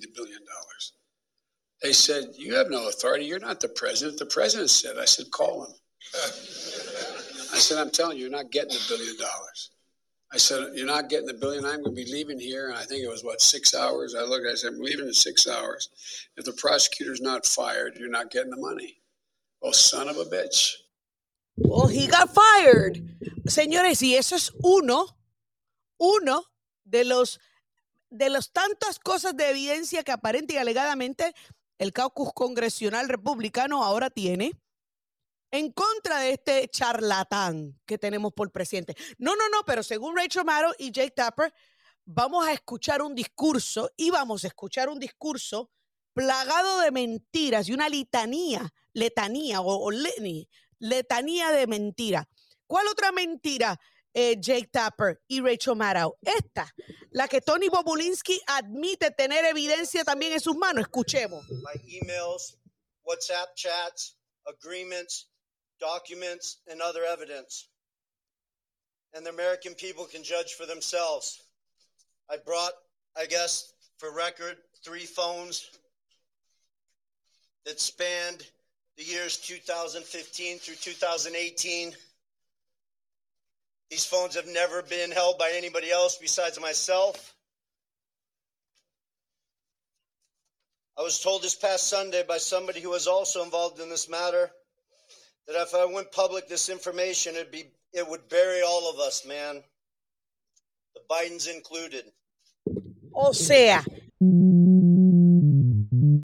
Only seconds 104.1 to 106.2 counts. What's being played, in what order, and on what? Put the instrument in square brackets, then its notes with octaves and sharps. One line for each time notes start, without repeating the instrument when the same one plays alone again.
[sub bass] F#3
F3
F#3
F3
F#3
F3
F#3
F3
D3
C#3
B2
G#2
B2
D3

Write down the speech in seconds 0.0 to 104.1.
the billion dollars." They said, You have no authority. You're not the president. The president said, I said, Call him. I said, I'm telling you, you're not getting the billion dollars. I said, You're not getting the billion. I'm going to be leaving here. And I think it was, what, six hours? I looked, I said, I'm leaving in six hours. If the prosecutor's not fired, you're not getting the money. Oh, son of a bitch. Well, he got fired. Señores, y eso es uno, uno de los de las tantas cosas de evidencia que aparente y alegadamente el caucus congresional republicano ahora tiene en contra de este charlatán que tenemos por presidente. No, no, no, pero según Rachel Maddow y Jake Tapper, vamos a escuchar un discurso y vamos a escuchar un discurso plagado de mentiras y una litanía, letanía o, o letanía de mentira. ¿Cuál otra mentira eh, Jake Tapper y Rachel Maddow. Esta, la que Tony Bobulinski admite tener evidencia también en sus manos. Escuchemos. My emails, WhatsApp chats, agreements, documents, and other evidence. And the American people can judge for themselves. I brought, I guess, for record, three phones that spanned the years 2015 through 2018 These phones have never been held by anybody else besides myself. I was told this past Sunday by somebody who was also involved in this matter that if I went public this information, it'd be it would bury all of us, man. The Bidens included. O sea,